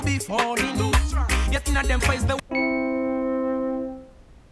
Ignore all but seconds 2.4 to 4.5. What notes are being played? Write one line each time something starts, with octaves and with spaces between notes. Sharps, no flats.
C4 E4 C#7